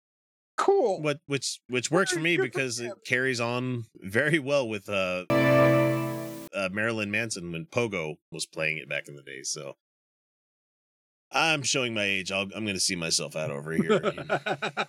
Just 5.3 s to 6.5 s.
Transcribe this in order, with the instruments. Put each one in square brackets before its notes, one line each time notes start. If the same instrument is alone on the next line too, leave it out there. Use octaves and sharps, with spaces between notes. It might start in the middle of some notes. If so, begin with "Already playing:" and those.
Already playing: [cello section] C3 E3 A3 E4 D5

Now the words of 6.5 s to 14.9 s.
uh Marilyn Manson when Pogo was playing it back in the day. So I'm showing my age. I'll, I'm going to see myself out over here.